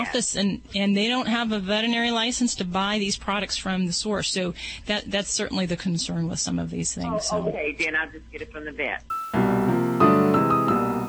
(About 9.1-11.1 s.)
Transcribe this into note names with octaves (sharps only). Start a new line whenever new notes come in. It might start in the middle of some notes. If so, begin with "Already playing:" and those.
Already playing: E6
C2 B2 G3
C3 F3 A#3
G2 D3 F#3 A3 D4 D#6
C3 E3 G#3 E6
D#6
C2 B2 G3 A#3 E6